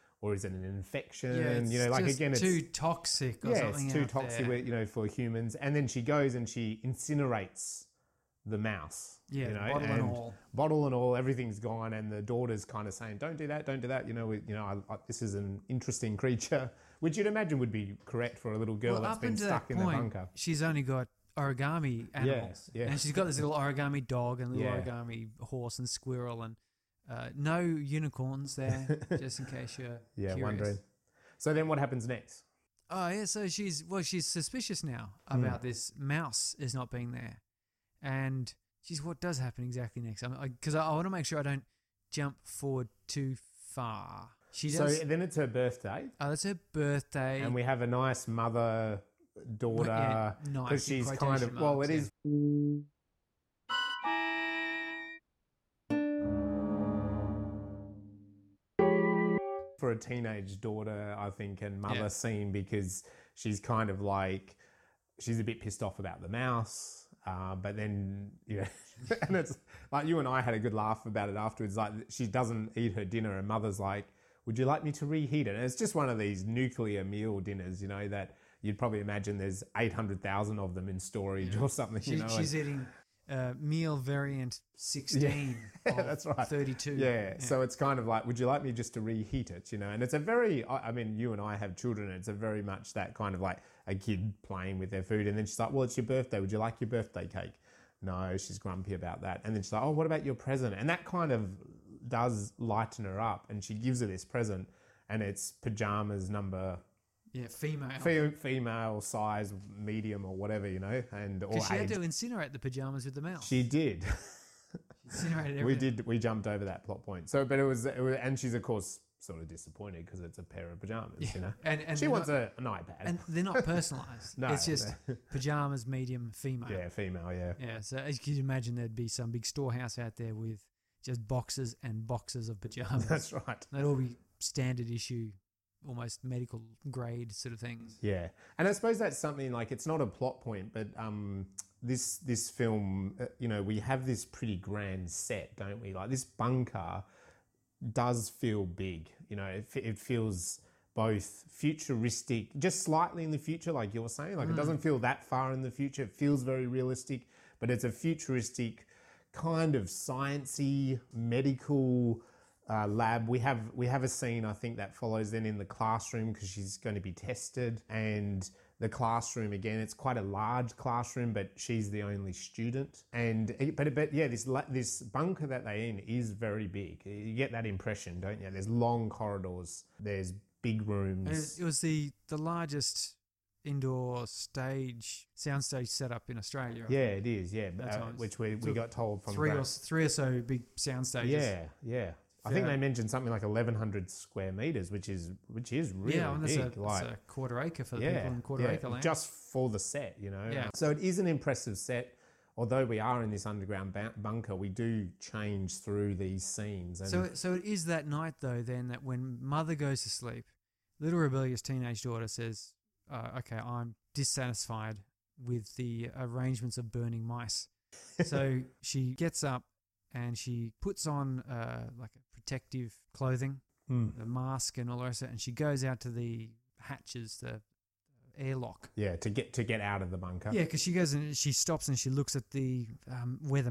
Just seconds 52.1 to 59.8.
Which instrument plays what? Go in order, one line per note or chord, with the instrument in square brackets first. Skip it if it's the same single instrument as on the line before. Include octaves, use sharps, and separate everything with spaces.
[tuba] D3
[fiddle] B5 F#6 [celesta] C6 E6
[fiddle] E4 [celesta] G#5 A#5 D6 [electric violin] A#6 D7
[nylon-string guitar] D4
[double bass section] D2 G#2
[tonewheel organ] F3 G#3 B5 [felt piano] G4 C#5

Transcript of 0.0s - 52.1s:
Or is it an infection? you know, like just again, it's too toxic or yeah, something. it's too toxic, there. you know, for humans. And then she goes and she incinerates the mouse. Yeah, you know, bottle and all. bottle and all, everything's gone. And the daughter's kind of saying, "Don't do that, don't do that." You know, we, you know, I, I, this is an interesting creature, which you'd imagine would be correct for a little girl Well, that's been stuck that in the bunker. she's only got origami animals. yeah. And she's got this little origami dog and little Yeah. origami horse and squirrel and uh, no unicorns there, just in case you're Yeah, curious. wondering. So then, what happens next? Oh yeah, so she's well, she's suspicious now about this mouse is not being there, and she's what does happen exactly next? Because I, I, want to make sure I don't jump forward too far. She So then it's her birthday, oh, that's her birthday. and we have a nice mother daughter Yeah, nice, because she's kind of well marks, it is yeah.